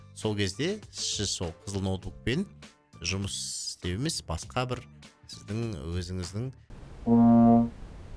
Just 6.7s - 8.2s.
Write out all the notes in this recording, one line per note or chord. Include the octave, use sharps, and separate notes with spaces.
A#2 A#3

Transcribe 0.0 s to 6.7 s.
сол кезде сіз сол қызыл ноутбукпен жұмыс істеу емес басқа бір сіздің өзіңіздің